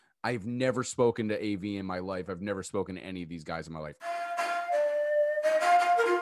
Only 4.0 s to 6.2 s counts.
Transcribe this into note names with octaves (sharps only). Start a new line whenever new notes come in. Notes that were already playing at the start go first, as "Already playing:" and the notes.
F5
F5
D5
D#5
F5
F5
A#4
F4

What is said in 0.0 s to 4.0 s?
I've never spoken to AV in my life. I've never spoken to any of these guys in my life.